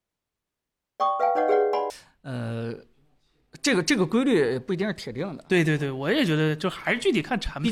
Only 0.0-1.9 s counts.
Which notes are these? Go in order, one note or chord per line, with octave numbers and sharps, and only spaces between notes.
D5 G5 C#6 D#6
B4 E5 F5 G5 G#5
D#4 B4 C#5 D#5 F#5 D6
G4 G#4 B4 C#5 D5 F#5
D5 F#5 G#5 B5 C6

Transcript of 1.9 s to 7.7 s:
呃，这个这个规律不一定是铁定的。对对对，我也觉得，就还是具体看产品。